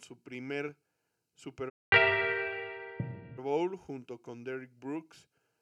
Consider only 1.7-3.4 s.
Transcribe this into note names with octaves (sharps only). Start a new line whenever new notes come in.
G4 A#4 E5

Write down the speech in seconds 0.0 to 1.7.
su primer Super